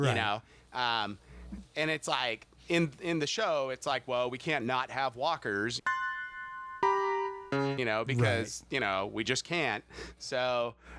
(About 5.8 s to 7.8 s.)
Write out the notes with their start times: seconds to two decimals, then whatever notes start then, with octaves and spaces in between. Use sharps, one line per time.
5.86 C6 F#6 A6
6.83 G4 A#5 B5
7.52 C#3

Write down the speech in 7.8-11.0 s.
you know, because you know we just can't. So,